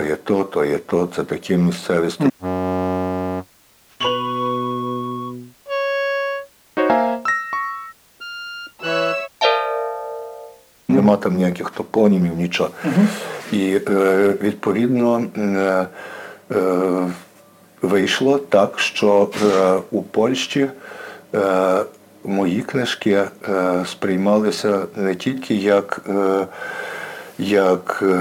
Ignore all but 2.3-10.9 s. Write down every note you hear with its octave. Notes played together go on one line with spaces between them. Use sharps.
F#2
B2 B4 C#6 F7 F#7
C#5
D#4 F#4 C5 C#5
A#3 C5 E5 F5 G#5 A#5
E6 A#6
C#6
F6
E3 C#5 E5 E6 F#6
A#4 C5 D5 E5 F5 A5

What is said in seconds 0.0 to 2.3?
то є то, то є то, це таке місцевість, угу.